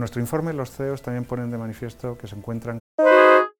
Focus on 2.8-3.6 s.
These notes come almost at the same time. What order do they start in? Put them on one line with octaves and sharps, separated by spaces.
D#4 C5 B4 F#4 G#4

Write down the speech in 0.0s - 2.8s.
nuestro informe los CEOs también ponen de manifiesto que se encuentran